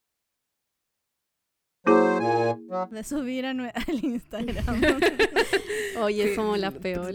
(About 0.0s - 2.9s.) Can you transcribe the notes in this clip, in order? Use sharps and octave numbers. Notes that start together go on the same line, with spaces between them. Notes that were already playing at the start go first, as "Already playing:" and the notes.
F#3 A#3 E4 G#4 C5
A#2 G#5
F#3